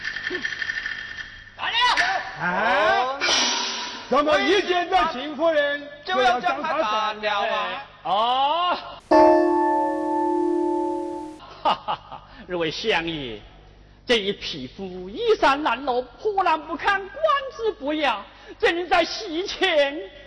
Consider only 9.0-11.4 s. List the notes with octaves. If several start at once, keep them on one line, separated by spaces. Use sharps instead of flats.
D#4 F4 C#5 A5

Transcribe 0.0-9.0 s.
来呀！啊！怎么一见到秦夫人就要将他斩了啊？哦，